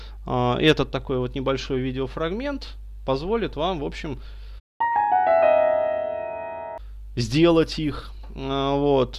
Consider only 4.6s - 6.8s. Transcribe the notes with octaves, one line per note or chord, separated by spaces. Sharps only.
A#5
G#5
F#5
E5
D#5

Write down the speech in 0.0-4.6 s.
э, этот такой вот небольшой видеофрагмент позволит вам, в общем,